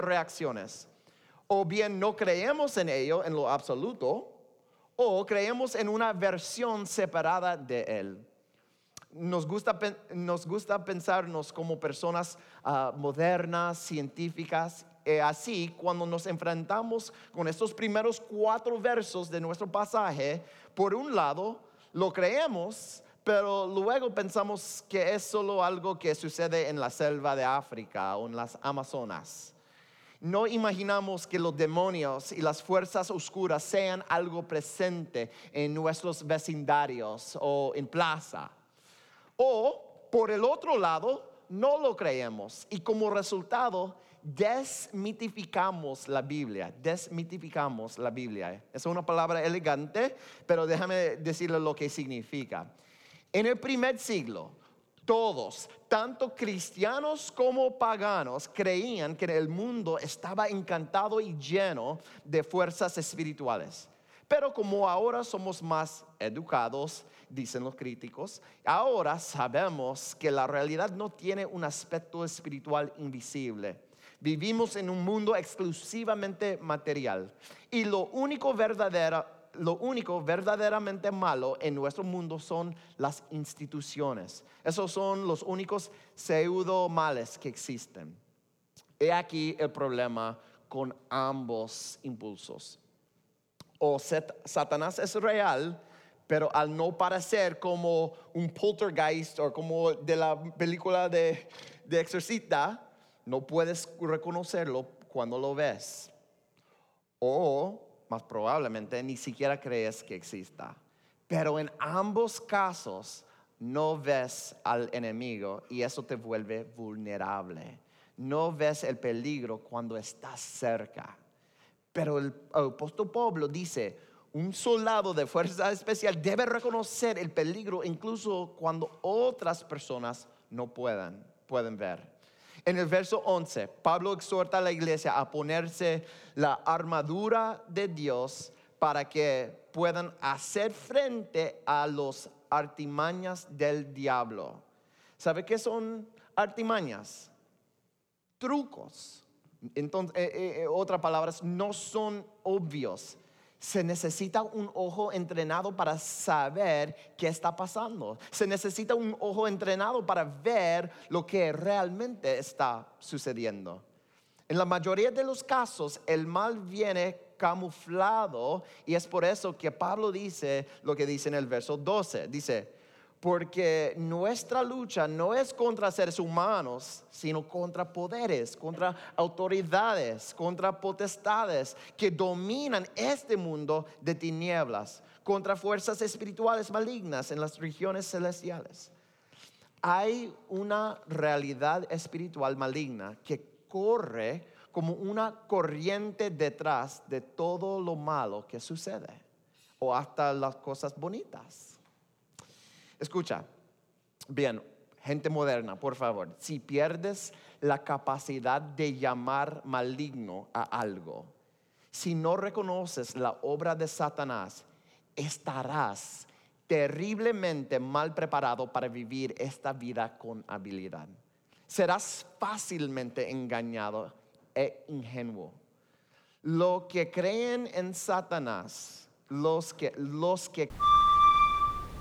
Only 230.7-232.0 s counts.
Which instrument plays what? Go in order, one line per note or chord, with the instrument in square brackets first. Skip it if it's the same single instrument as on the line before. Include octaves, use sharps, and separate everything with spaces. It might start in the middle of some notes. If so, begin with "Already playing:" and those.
[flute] D6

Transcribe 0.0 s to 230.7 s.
reacciones. O bien no creemos en ello en lo absoluto, o creemos en una versión separada de él. Nos gusta, nos gusta pensarnos como personas ah, modernas, científicas eh, así, cuando nos enfrentamos con estos primeros cuatro versos de nuestro pasaje, por un lado, lo creemos, pero luego pensamos que es solo algo que sucede en la selva de África o en las Amazonas. No imaginamos que los demonios y las fuerzas oscuras sean algo presente en nuestros vecindarios o en plaza. O, por el otro lado, no lo creemos y como resultado desmitificamos la Biblia, desmitificamos la Biblia. Es una palabra elegante, pero déjame decirle lo que significa. En el primer siglo, todos, tanto cristianos como paganos, creían que el mundo estaba encantado y lleno de fuerzas espirituales. Pero como ahora somos más educados, dicen los críticos, ahora sabemos que la realidad no tiene un aspecto espiritual invisible Vivimos en un mundo exclusivamente material y lo único lo único verdaderamente malo en nuestro mundo son las instituciones. Esos son los únicos pseudo males que existen. He aquí el problema con ambos impulsos. O Satanás es real, pero al no parecer como un poltergeist o como de la película de, de Exorcista, no puedes reconocerlo cuando lo ves. O más probablemente ni siquiera crees que exista. Pero en ambos casos no ves al enemigo y eso te vuelve vulnerable. No ves el peligro cuando estás cerca. Pero el apóstol Pablo dice, un soldado de fuerza especial debe reconocer el peligro incluso cuando otras personas no puedan, pueden ver. En el verso 11, Pablo exhorta a la iglesia a ponerse la armadura de Dios para que puedan hacer frente a los artimañas del diablo. ¿Sabe qué son artimañas? Trucos. Entonces, eh, eh, eh, otras palabras, no son obvios. Se necesita un ojo entrenado para saber qué está pasando. Se necesita un ojo entrenado para ver lo que realmente está sucediendo. En la mayoría de los casos, el mal viene camuflado y es por eso que Pablo dice lo que dice en el verso 12. Dice, porque nuestra lucha no es contra seres humanos, sino contra poderes, contra autoridades, contra potestades que dominan este mundo de tinieblas, contra fuerzas espirituales malignas en las regiones celestiales. Hay una realidad espiritual maligna que corre como una corriente detrás de todo lo malo que sucede, o hasta las cosas bonitas. Escucha, bien, gente moderna, por favor, si pierdes la capacidad de llamar maligno a algo, si no reconoces la obra de Satanás, estarás terriblemente mal preparado para vivir esta vida con habilidad. Serás fácilmente engañado e ingenuo. Lo que creen en Satanás, los que, los que